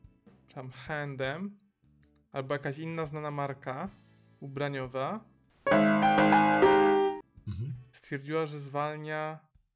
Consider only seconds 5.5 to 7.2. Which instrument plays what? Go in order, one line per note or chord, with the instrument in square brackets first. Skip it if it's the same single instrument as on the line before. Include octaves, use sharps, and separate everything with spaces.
[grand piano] C#5
[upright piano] G#1 [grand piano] E5
[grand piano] G5
[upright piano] G#1
[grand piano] G#5
[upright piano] G4 [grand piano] A#5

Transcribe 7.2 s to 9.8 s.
Mhm. stwierdziła, że zwalnia,